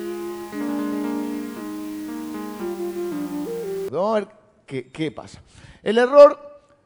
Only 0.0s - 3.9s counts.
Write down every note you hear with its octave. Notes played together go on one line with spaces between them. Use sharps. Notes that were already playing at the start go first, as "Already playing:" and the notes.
Already playing: G#3 F4
G#3 D4
A#3
G#3
G#3
G#3
A#3
G#3 D#4 F4
A#3
G#3
G3 F4
F4
F4
F3 D4
D4
A#4
G4